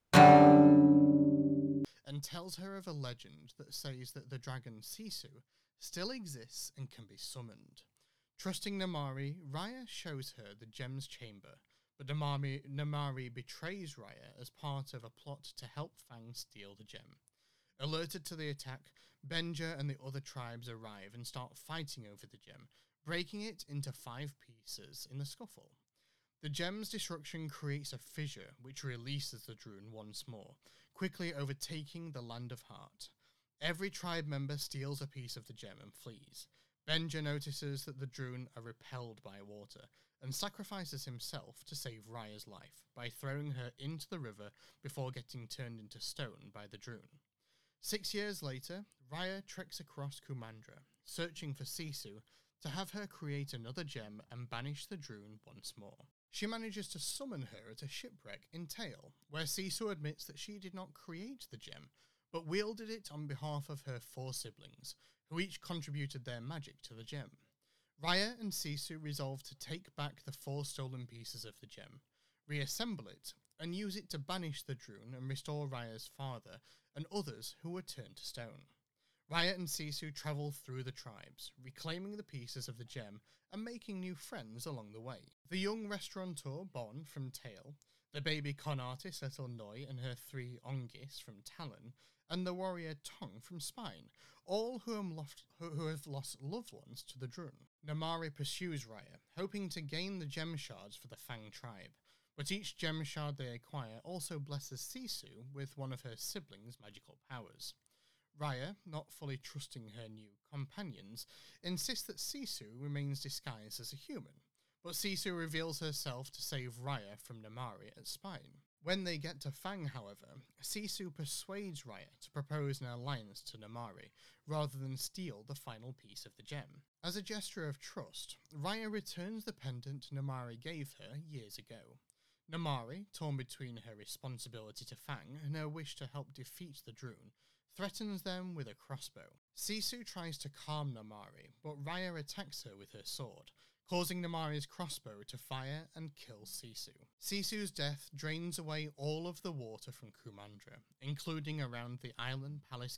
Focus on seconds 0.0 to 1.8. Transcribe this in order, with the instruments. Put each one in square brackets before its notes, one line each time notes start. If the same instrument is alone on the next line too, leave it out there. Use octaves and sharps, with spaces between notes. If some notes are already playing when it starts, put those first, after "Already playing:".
[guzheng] F#2 D3 G3